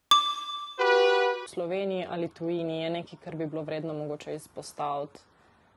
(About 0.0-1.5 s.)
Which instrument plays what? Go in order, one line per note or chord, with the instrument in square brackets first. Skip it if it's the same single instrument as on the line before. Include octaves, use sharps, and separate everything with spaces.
[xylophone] D6
[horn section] F#4 G4 B4